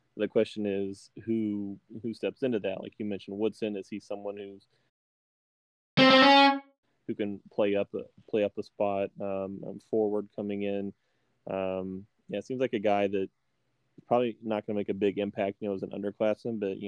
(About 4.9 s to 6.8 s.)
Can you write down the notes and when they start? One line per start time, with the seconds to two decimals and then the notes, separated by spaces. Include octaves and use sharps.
5.99 C4
6.10 C4
6.22 C#4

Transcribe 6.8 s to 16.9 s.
who can play up play up a spot um, um forward coming in. Um, yeah, it seems like a guy that probably not going to make a big impact, you know, as an underclassman, but you